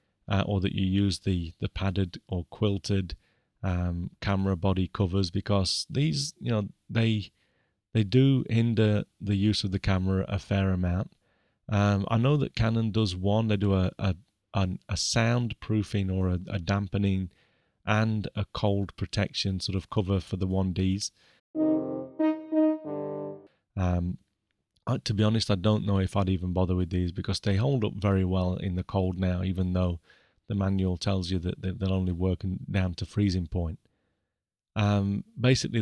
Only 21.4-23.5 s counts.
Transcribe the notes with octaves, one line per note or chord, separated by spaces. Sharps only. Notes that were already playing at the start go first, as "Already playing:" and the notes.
F2 C3 D#3 D#4
D#4
D#4
G2 D3